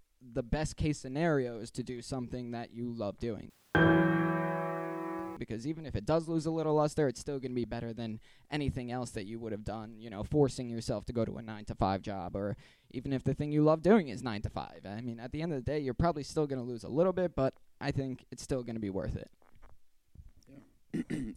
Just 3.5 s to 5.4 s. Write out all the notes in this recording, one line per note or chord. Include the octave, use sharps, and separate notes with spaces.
E3 F#3 G6